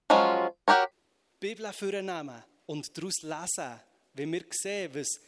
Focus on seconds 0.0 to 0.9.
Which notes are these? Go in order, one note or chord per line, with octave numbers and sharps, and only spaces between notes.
F3 F#3 G#3 C#4 F4
F#4 G4 A#4 C#5